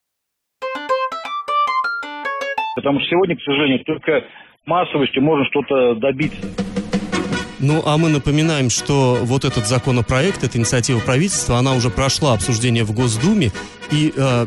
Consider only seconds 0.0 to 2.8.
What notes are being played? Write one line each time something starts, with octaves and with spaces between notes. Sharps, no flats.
C5
D4
C5
E5
D6
D5
C6
F6
D4
C#5
C#5
A5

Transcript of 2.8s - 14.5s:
потому что сегодня, к сожалению, только массовостью можно что-то добиться. Ну, а мы напоминаем, что вот этот законопроект, эта инициатива правительства, она уже прошла обсуждение в Госдуме, и э,